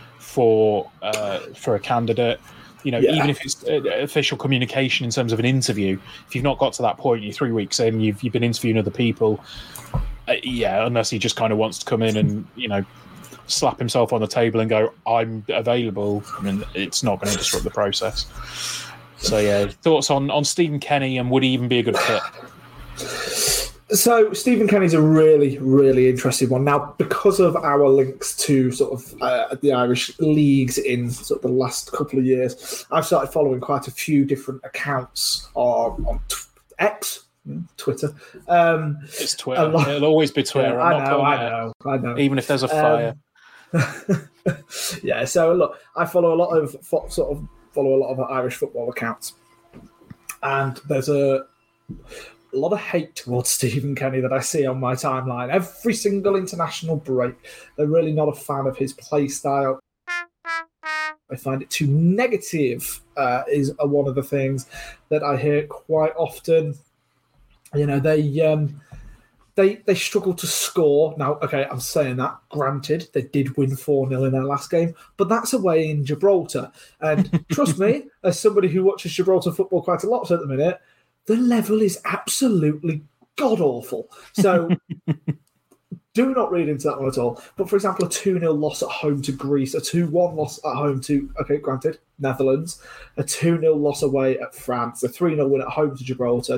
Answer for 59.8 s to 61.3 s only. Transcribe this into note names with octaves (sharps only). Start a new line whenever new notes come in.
F4
E4
D#4